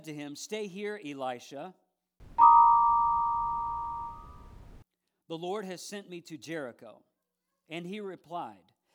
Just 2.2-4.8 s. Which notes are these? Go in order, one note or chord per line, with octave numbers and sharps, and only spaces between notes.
A#5 B5 D6 D#6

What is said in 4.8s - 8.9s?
the Lord has sent me to Jericho. And he replied,